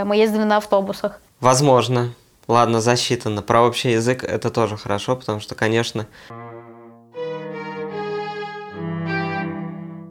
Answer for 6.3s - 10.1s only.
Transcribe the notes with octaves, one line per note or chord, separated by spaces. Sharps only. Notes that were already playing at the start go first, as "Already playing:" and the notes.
Already playing: A#2
G2 D#3 B4
A#4
G#4
G2 E3
G4